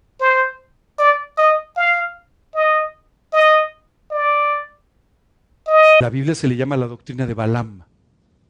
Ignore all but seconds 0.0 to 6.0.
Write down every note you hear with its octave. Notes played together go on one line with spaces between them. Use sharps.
C5
D5
D#5
F5
D#5
D#5
D5
D#5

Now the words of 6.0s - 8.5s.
la Biblia se le llama la doctrina de Balaam.